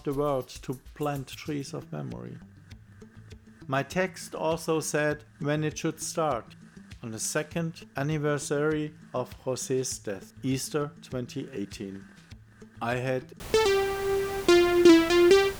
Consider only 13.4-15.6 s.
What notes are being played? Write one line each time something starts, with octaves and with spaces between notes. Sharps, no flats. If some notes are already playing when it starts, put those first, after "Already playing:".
A4
G4
F4
F4
E4
F4
G4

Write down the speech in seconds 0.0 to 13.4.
the world to plant trees of memory. My text also said when it should start, on the second anniversary of José's death, Easter 2018. I had